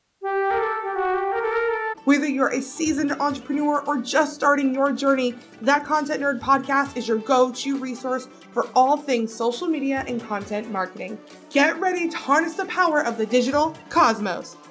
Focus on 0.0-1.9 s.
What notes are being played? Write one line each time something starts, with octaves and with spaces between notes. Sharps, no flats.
G4
A#4
A4
G4
F#4
G4
A#4
A4
A#4
A4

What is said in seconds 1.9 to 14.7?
Whether you're a seasoned entrepreneur or just starting your journey, that Content Nerd podcast is your go to resource for all things social media and content marketing. Get ready to harness the power of the digital cosmos.